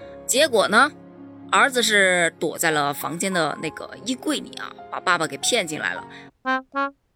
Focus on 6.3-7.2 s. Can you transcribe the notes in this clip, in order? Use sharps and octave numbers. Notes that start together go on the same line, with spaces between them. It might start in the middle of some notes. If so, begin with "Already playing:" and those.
C4
C#4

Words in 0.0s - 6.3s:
结果呢，儿子是躲在了房间的那个衣柜里啊，把爸爸给骗进来了。